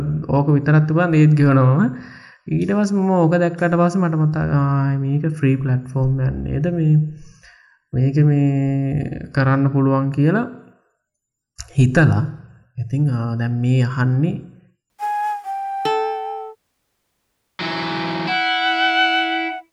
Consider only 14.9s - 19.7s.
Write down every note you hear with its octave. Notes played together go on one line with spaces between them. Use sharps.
G#5
G5
A4
E3 F#3
E4 F#5